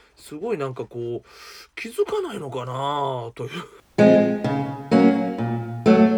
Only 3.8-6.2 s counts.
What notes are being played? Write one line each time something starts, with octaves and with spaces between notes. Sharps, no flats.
F3 G#3 C4
C#3
F#3 A#3 C#4
A#2
F#3 A3